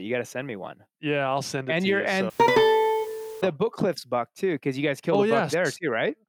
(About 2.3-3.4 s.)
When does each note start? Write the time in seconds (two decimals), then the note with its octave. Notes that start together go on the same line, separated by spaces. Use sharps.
2.40 A#4
2.48 B4
2.56 A4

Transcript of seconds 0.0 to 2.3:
You got to send me one. yeah, I'll send it. And to you're you, and so.